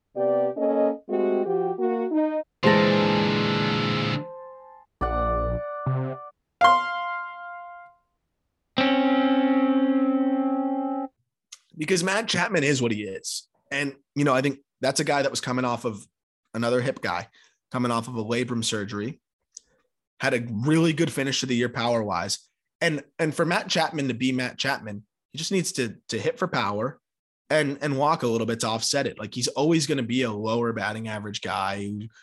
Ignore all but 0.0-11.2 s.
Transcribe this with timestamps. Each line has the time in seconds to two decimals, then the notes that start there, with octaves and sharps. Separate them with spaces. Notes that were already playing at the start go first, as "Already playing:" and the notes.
0.16 C3 B3 G4 D5
0.57 A#3 C#4 A4 D#5
1.09 G#3 A3 C4 F#4 G4
1.46 F3 F#4 G4
1.79 A#3 F#4
2.12 D#4
2.63 A#2 D3 E3 G#3 C5 G#5 A5 A#6
5.01 A#1 D5 F#5
5.86 C3
6.61 F5 C6
8.78 C4 C#4